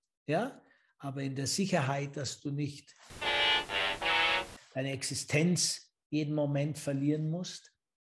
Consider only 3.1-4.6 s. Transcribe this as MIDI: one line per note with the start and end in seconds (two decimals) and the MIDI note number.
3.22 3.56 42
3.22 3.56 46
3.22 3.56 50
3.22 3.56 53
3.22 3.56 56
3.22 3.56 62
3.69 3.89 40
3.69 3.89 43
4.01 4.36 46
4.01 4.36 52
4.01 4.36 54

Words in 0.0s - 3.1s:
ja, aber in der Sicherheit, dass du nicht